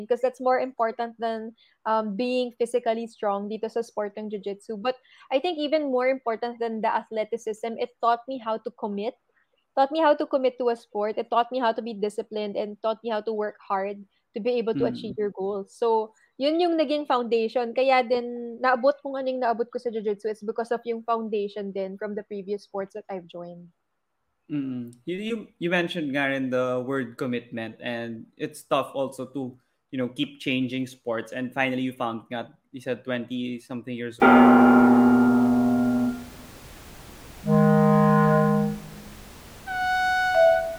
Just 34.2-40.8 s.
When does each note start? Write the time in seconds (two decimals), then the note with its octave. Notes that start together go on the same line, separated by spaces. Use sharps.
34.22 B2 A#3 G4
37.46 D#3 G#3
39.68 F#5
40.35 E5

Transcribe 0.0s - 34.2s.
Because that's more important than um, being physically strong dito sa sport ng jiu-jitsu. But I think even more important than the athleticism, it taught me how to commit. Taught me how to commit to a sport. It taught me how to be disciplined and taught me how to work hard to be able to mm. achieve your goals. So, yun yung naging foundation. Kaya din, naabot kung anong naabot ko sa Jiu-Jitsu is because of yung foundation din from the previous sports that I've joined. Mm. You, you, you mentioned nga rin the word commitment and it's tough also to, you know, keep changing sports and finally you found nga, you said 20 something years